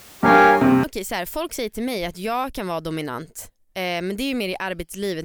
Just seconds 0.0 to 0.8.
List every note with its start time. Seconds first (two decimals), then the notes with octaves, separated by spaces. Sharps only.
0.23 G2 G4 A#4 C#5 F5 G#5
0.61 C3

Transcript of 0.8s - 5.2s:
okej, så här, folk säger till mig att jag kan vara dominant eh, men det är ju mer i arbetslivet